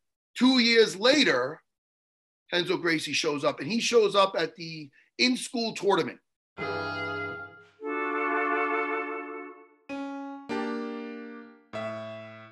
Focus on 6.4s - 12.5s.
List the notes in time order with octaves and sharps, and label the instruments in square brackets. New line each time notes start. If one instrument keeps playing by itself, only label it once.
[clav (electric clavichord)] G2 E3 G3 [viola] G#4 [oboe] F5
[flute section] D4 F4 F#4 A4
[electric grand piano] C#4 D#7
A#3 D4 G4 A5
A2 E5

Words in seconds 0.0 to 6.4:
Two years later, Renzo Gracie shows up, and he shows up at the in-school tournament